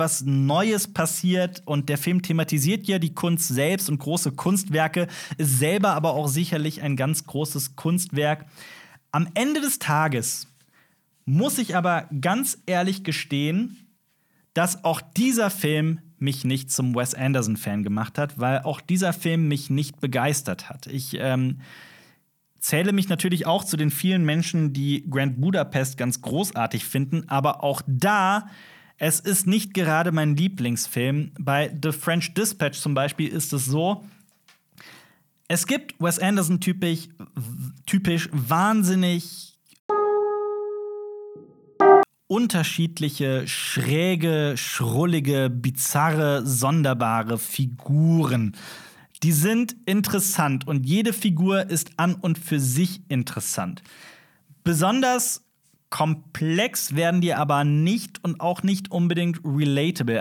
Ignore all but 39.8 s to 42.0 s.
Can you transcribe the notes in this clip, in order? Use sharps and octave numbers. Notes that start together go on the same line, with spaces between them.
G#4
D#4 E4 G4 F5 F#5